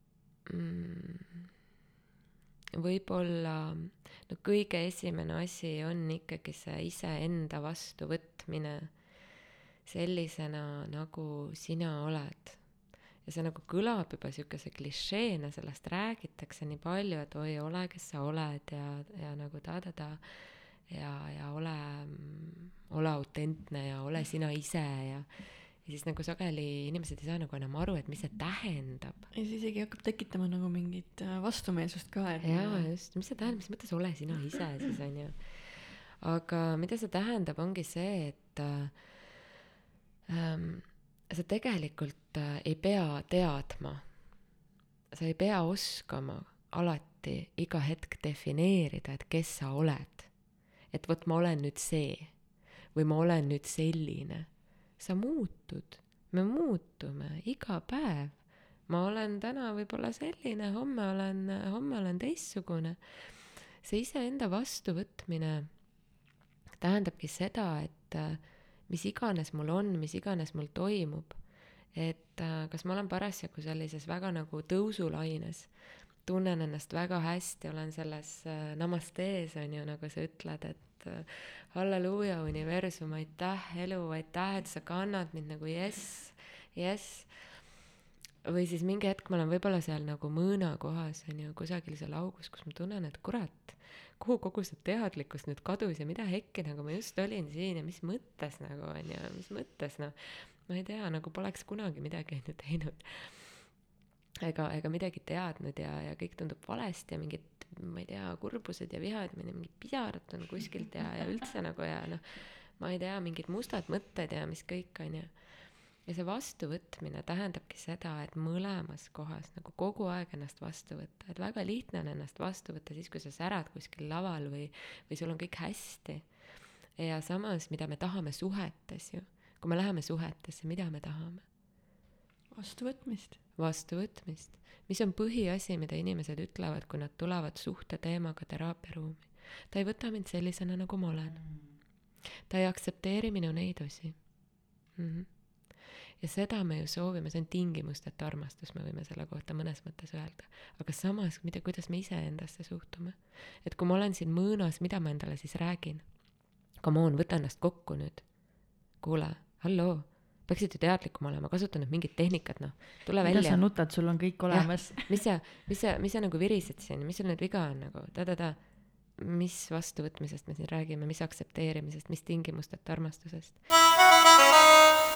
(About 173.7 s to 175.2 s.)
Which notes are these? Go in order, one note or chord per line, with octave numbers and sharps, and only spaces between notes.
E4
F#4
E4
E4
C#4
D#4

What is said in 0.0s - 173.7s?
mm, võib-olla no kõige esimene asi on ikkagi see iseenda vastuvõtmine sellisena, nagu sina oled. Ja see nagu kõlab juba siukese klišeena, sellest räägitakse nii palju, et oi, ole, kes sa oled ja, ja nagu ta-ta-ta ja, ja ole, ole autentne ja ole sina ise ja ja siis nagu sageli inimesed ei saa nagu enam aru, et mis see tähendab. ja siis isegi hakkab tekitama nagu mingit äh, vastumeelsust ka, et. jaa, just, mis see tähendab, mis mõttes ole sina ise siis on ju. aga mida see tähendab, ongi see, et äh, ähm, sa tegelikult äh, ei pea teadma, sa ei pea oskama alati iga hetk defineerida, et kes sa oled. et vot ma olen nüüd see või ma olen nüüd selline sa muutud, me muutume iga päev. ma olen täna võib-olla selline, homme olen, homme olen teistsugune. see iseenda vastuvõtmine tähendabki seda, et äh, mis iganes mul on, mis iganes mul toimub, et äh, kas ma olen parasjagu sellises väga nagu tõusulaines, tunnen ennast väga hästi, olen selles äh, namastees, on ju, nagu sa ütled, et äh, halleluuja, universum, aitäh, elu, aitäh, et sa kannad mind nagu jess, jess. või siis mingi hetk ma olen võib-olla seal nagu mõõna kohas, on ju, kusagil seal augus, kus ma tunnen, et kurat, kuhu kogu see teadlikkus nüüd kadus ja mida hekki nagu ma just olin siin ja mis mõttes nagu on ju, mis mõttes noh, ma ei tea, nagu poleks kunagi midagi on ju teinud ega, ega midagi teadnud ja, ja kõik tundub valesti ja mingid ma ei tea, kurbused ja vihad, ma ei tea, mingid pisarad on kuskilt ja, ja üldse nagu ja noh, ma ei tea, mingid mustad mõtted ja mis kõik, on ju. Ja see vastuvõtmine tähendabki seda, et mõlemas kohas nagu kogu aeg ennast vastu võtta, et väga lihtne on ennast vastu võtta siis, kui sa särad kuskil laval või, või sul on kõik hästi. ja samas, mida me tahame suhetes ju, kui me läheme suhetesse, mida me tahame? vastuvõtmist. vastuvõtmist mis on põhiasi, mida inimesed ütlevad, kui nad tulevad suhteteemaga teraapiaruumi. ta ei võta mind sellisena, nagu ma olen. ta ei aktsepteeri minu neidusi mm. -hmm. Ja seda me ju soovime, see on tingimusteta armastus, me võime selle kohta mõnes mõttes öelda. aga samas, mida, kuidas me iseendasse suhtume. et kui ma olen siin mõõnas, mida ma endale siis räägin? Come on, võta ennast kokku nüüd. kuule, halloo peaksid ju teadlikum olema, kasuta nüüd mingit tehnikat, noh, tule mida välja. sa nutad, sul on kõik olemas. mis sa, mis sa, mis sa nagu virised siin, mis sul nüüd viga on nagu ta-ta-ta, mis vastuvõtmisest me siin räägime, mis aktsepteerimisest, mis tingimusteta armastusest.